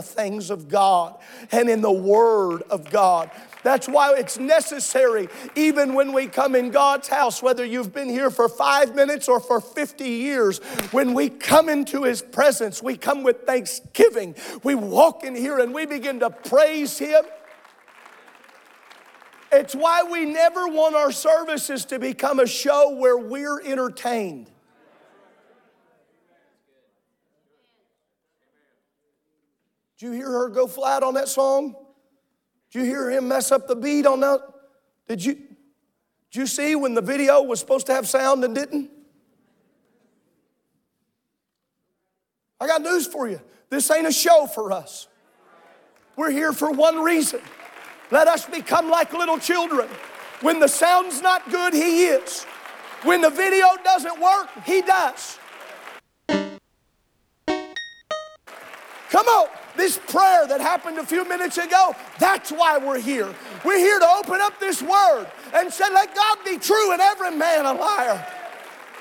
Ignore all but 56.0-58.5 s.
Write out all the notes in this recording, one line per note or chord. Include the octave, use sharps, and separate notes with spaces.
G3 D4 D#4
D#4 F#4
A#6
D#5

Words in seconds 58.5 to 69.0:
Come on. This prayer that happened a few minutes ago, that's why we're here. We're here to open up this word and say, let God be true and every man a liar.